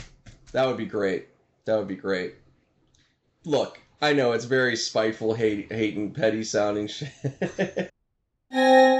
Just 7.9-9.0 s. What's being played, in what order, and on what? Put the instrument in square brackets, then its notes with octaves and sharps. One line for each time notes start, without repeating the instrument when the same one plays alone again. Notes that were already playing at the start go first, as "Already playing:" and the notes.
[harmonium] C4 [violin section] G#5 A#6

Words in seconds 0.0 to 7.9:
That would be great. That would be great look, I know it's very spiteful, hate, hating, petty sounding shit,